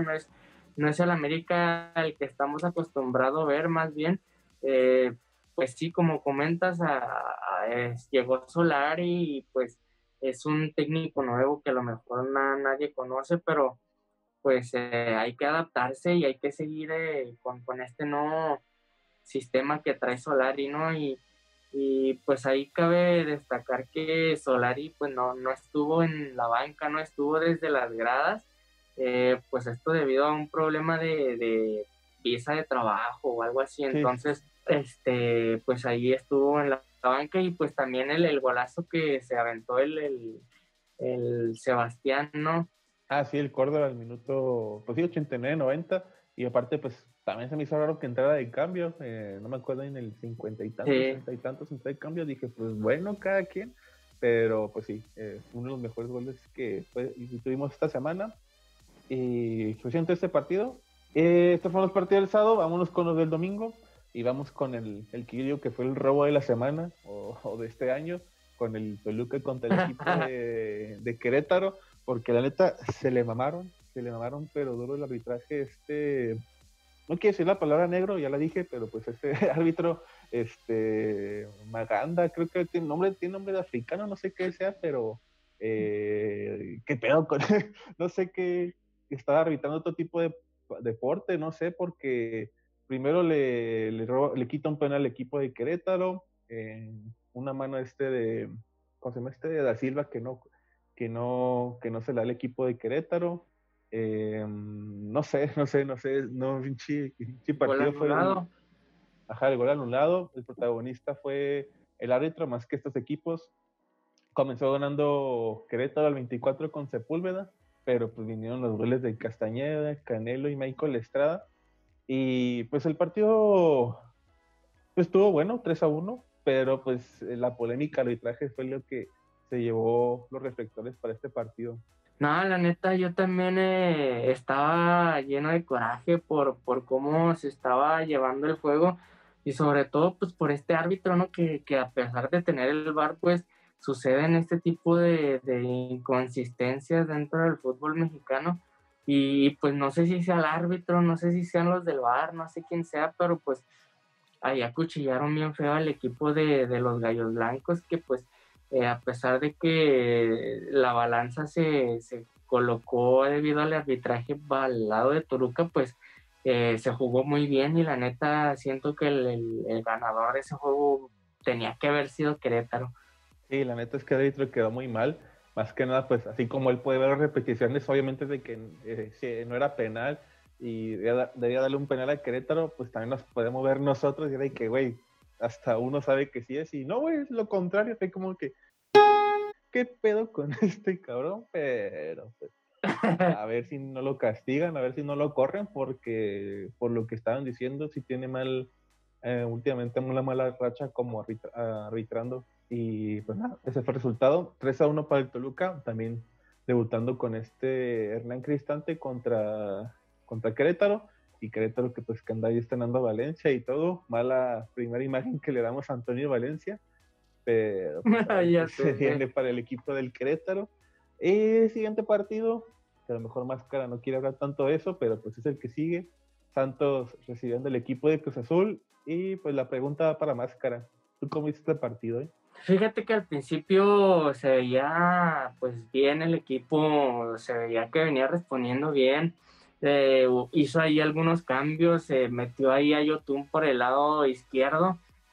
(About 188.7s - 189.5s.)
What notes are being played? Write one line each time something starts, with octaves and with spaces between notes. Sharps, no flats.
G#4